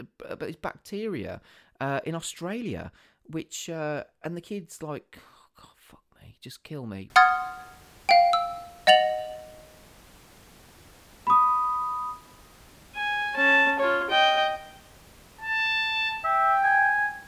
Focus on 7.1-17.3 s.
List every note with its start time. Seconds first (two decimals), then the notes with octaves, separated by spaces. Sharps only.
7.16 F#5 C6 D#6 F6 G#6 A6
8.09 F5 G5
8.33 E6
8.87 D#5 F#5 A6 F7 F#7
11.27 B5 D#6
12.96 G#5
13.35 C#4 A5
13.79 F4 C#5
14.10 D#5 G5
15.41 A5
16.24 E5 G5
16.63 G#5